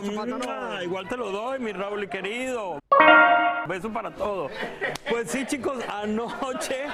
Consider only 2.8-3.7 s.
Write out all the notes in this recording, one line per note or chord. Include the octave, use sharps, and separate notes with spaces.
C#5
D#4
F5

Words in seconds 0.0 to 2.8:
mí, no. Mua, Igual te lo doy, mi Raúl querido.